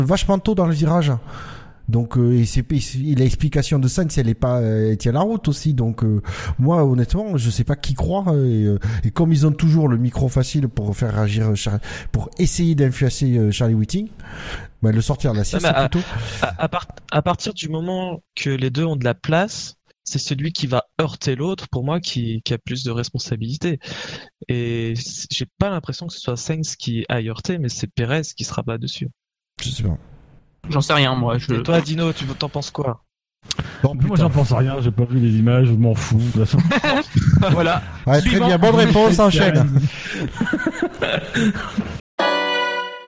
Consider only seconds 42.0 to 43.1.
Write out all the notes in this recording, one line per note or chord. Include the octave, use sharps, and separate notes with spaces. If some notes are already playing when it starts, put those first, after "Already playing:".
F#3 D4 B4 G#5 F#6